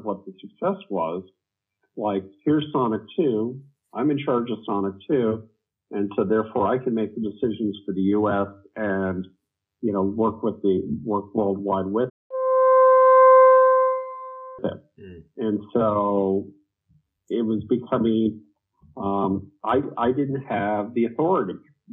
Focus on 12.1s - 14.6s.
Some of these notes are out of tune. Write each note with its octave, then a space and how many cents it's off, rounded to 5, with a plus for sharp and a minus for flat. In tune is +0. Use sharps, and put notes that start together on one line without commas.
C5 -15